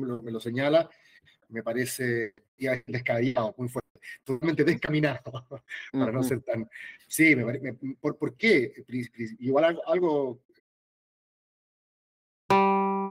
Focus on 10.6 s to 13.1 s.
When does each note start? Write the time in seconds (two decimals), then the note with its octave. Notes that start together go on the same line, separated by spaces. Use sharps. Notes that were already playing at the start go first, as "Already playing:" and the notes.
12.50 G3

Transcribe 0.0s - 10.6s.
me lo, me lo señalas, me parece ya descabellado, muy fuerte, totalmente descaminado, para no ser tan... Sí, me, ¿por, ¿por, qué? Igual algo,